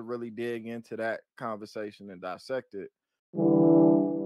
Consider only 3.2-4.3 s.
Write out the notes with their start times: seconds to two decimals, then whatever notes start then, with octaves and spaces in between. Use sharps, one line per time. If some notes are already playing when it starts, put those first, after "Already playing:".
3.35 D3 E3 G3